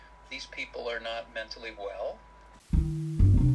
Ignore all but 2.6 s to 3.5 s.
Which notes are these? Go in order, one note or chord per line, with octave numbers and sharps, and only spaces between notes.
D#3 E4
G1 D3
C3 D4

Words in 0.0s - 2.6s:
these people are not mentally well.